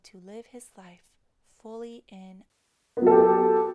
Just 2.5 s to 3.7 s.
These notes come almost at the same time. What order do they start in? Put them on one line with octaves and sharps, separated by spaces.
B3 F#3 A4 G4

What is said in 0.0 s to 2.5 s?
to live his life fully in